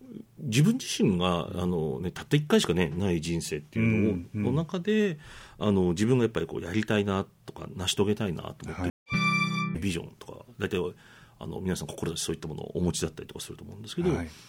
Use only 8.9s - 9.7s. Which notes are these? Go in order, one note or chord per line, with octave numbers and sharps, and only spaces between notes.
C3 E3 G3 D6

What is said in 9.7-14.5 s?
るビジョンとか、大体あの皆さん、志そういったものをお持ちだったりとかすると思うんですけど、はい。